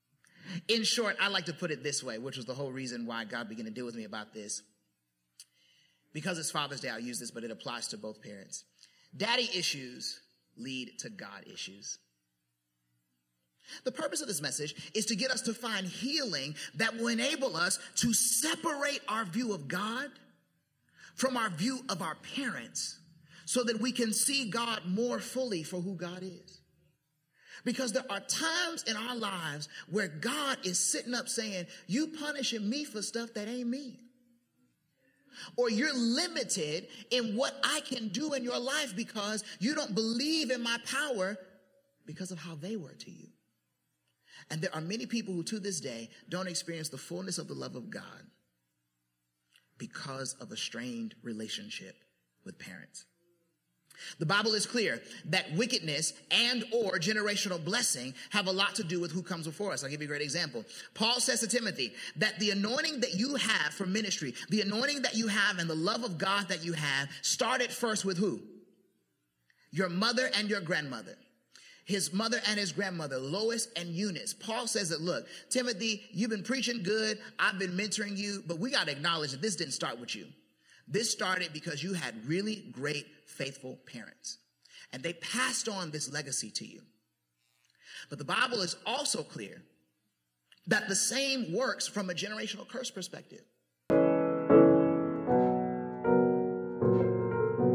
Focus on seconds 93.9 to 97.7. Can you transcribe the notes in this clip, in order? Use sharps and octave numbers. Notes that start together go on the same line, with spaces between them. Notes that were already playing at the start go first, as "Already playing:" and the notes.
Already playing: E3 G#3 C#4 A4 B4
E3 G#3 C#4 A4
B2 F#3 B3
B2 F#3 B3 A#4
A#2 F#3 B3 A#4
A#4 C5
A#4
A#4
A4
A#2 F#3 B3